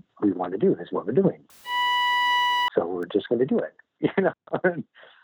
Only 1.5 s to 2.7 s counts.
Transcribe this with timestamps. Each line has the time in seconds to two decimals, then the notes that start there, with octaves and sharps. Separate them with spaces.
1.68 B5